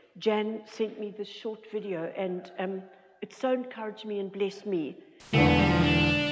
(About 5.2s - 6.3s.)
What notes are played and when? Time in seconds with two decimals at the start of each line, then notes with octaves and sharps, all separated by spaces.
5.34 E1 E2 D3 A3
5.46 B3
5.59 G3
5.70 F3
5.83 D4